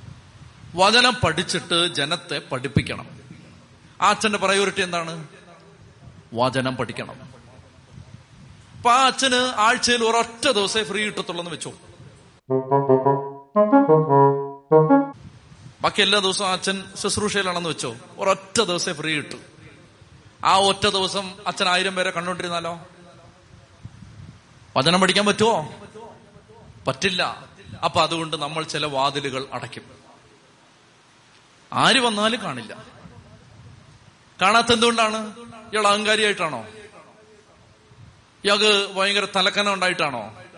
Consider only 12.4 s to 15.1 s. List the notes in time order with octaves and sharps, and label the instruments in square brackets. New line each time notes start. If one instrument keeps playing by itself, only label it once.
[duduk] C3
C#3
C3
C#3
G#3
C#4
D#3
C#3
D#3
C#4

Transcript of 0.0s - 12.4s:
വചനം പഠിച്ചിട്ട് ജനത്തെ പഠിപ്പിക്കണം. ആ അച്ഛന്റെ പ്രയോറിറ്റി എന്താണ്? വചനം പഠിക്കണം. അപ്പൊ ആ അച്ഛന് ആഴ്ചയിൽ ഒരൊറ്റ ദിവസമേ ഫ്രീ കിട്ടത്തുള്ളൂ വെച്ചോ.